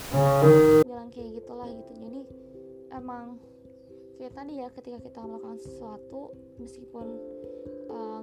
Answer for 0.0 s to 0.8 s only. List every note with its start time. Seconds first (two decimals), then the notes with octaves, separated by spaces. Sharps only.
0.13 C#3
0.42 D#3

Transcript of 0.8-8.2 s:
bilang kayak gitulah gitu. Jadi emang kayak tadi ya ketika kita melakukan sesuatu meskipun eh,